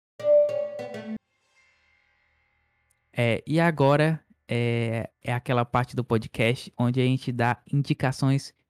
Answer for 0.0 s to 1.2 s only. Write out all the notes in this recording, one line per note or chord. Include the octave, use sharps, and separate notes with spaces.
D4
C#4
B3
A3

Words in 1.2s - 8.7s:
É, e agora é, é aquela parte do podcast onde a gente dá indicações